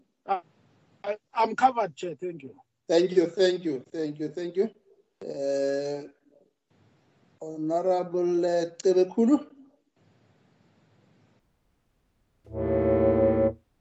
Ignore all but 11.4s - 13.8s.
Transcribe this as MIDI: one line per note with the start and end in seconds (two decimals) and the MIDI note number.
12.47 13.47 39
12.47 13.47 45